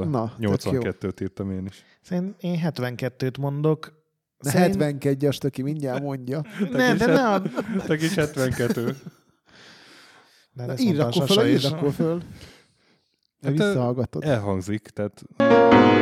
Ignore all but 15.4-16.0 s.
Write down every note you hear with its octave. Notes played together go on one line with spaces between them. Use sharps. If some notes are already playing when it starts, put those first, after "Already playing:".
Already playing: A#2 C#4
A#3
G#2 B2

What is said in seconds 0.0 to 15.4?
Na, tök 82-t írtam én is. Szerintem én 72-t mondok. De Szerint- 72 as töki mindjárt mondja. Ne, de ne a... Te kis 72. De Na, írd akkor föl, írd akkor föl. Hát, Visszahallgatod. Elhangzik, tehát